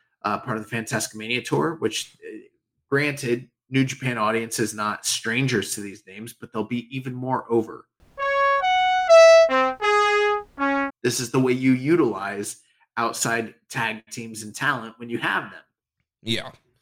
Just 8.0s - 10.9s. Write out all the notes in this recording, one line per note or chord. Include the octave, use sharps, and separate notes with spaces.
C#5
F#5
E5
C4
G#4
C#4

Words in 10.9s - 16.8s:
This is the way you utilize outside tag teams and talent when you have them. Yeah.